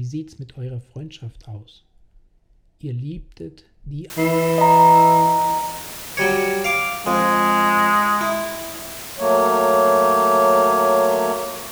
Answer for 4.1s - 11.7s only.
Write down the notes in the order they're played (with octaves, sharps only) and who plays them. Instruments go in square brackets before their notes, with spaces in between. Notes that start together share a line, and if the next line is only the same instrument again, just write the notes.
[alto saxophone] E3
[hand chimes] D#5 A#5
[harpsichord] F#3 G3 C#5
F5 D6
[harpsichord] F2 [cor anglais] G#3
[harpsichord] E4
[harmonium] F#3 A3 A#3 C#5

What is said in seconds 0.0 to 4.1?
sieht's mit eurer Freundschaft aus? Ihr liebtet die